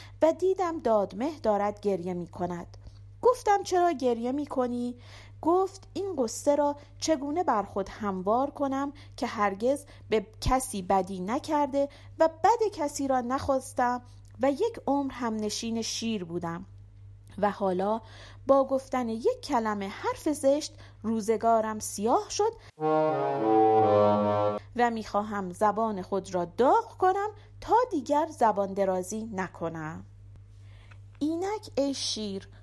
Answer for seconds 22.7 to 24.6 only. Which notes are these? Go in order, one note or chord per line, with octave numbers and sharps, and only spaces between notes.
D#3
C#3
A2
G#2
G#2